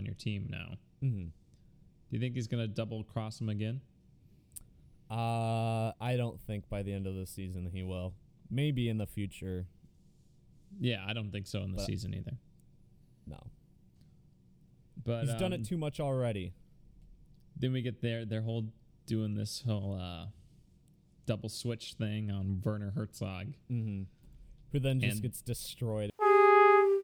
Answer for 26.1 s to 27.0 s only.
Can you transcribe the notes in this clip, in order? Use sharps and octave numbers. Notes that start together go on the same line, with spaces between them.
G4 G#4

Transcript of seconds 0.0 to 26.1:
your team now." hmm Do you think he's gonna double cross him again? Uh, I don't think by the end of the season he will. Maybe in the future. Yeah, I don't think so in the But- season either. No. But He's done um, it too much already. Then we get their their whole doing this whole uh, double switch thing on Werner Herzog. hmm Who then just And- gets destroyed